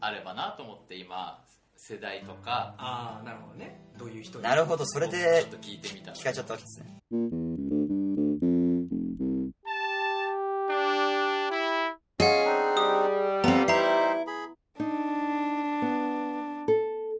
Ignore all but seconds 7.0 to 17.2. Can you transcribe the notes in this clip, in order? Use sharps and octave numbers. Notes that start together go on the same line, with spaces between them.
A#2
E2
C#2
D2
G2
D2
F2
F1
C2
G4 A5
D4
E4
C#4 F4 G#4 D#5 F#5
C4 D4 D#4
G3 D#6
B3 C4 F4 A4 A#5
D#4 E4 C5 E5 A#5 C7
G#4 B5
D4 D#4
B3
A4